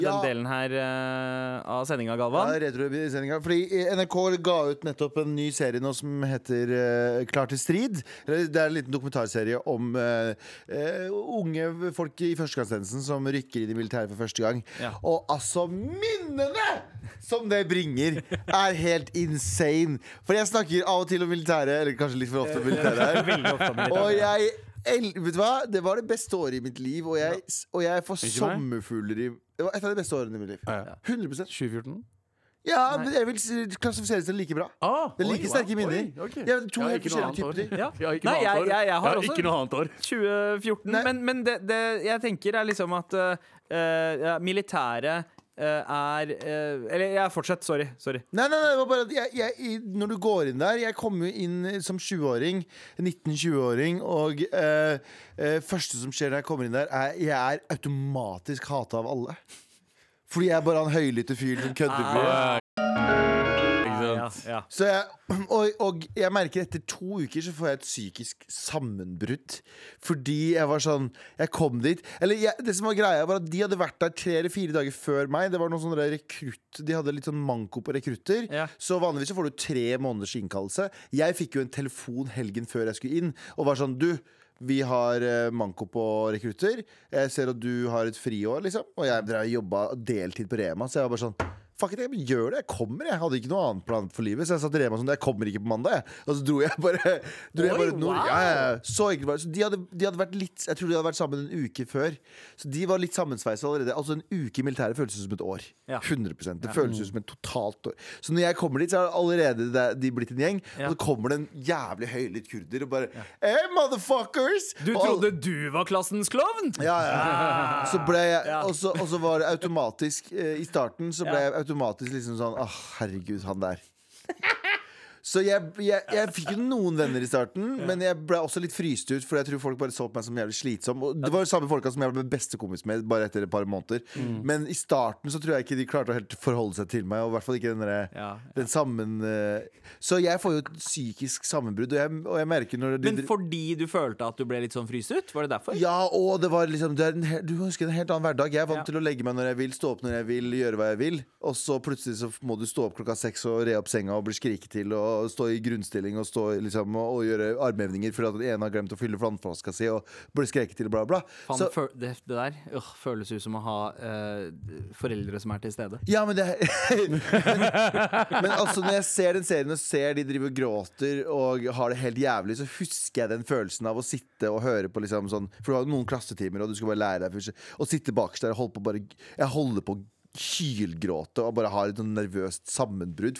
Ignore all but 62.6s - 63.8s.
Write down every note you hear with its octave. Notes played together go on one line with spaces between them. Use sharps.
A3 D5 D#5 F#5 F6
D2 A#2 C#4 F5 G#5
D3 G#4 E5 F#6
E4 A#4 C#5 F5 G#5 C#6
D4 D#4 G#4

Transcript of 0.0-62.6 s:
den delen her uh, av sendinga, Ja, Galvan. retrosendinga. Fordi NRK ga ut nettopp en ny serie nå som heter eh, Klar til strid. Det er en liten dokumentarserie om eh, eh, unge folk i førstegangstjenesten som rykker inn i militæret for første gang. Ja. Og altså, minnene som det bringer, er helt insane. For jeg snakker av og til om militæret, eller kanskje litt for ofte om militæret her. Og jeg el- Vet du hva? Det var det beste året i mitt liv, og jeg, og jeg får sommerfugler i Det var et av de beste årene i mitt liv. Ja. 100 2014? Ja, men jeg vil si- klassifisere det like bra. Ah, Det er like oi, sterke wow. minner. Oi, ok. Ja, to Jeg har ikke noe annet år. Ja. Jeg har ikke Nei, noe jeg- annet år. jeg- jeg har Jeg ikke noe annet år. 2014. Nei. Men, men det, det jeg tenker er liksom at uh, ja, militæret uh, er uh, Eller jeg fortsett, sorry. sorry. Nei, nei, nei, det var bare at jeg, jeg, når du går inn der Jeg kom jo inn som 20-åring 19-20-åring Og uh, uh, første som skjer når jeg kommer inn der er, Jeg er automatisk hatet av alle Fordi jeg er bare han høylytte fyren som kødder Ah.